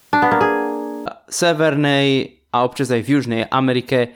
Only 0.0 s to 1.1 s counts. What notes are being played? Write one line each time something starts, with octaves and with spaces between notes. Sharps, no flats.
D4
B3
A#3
G#4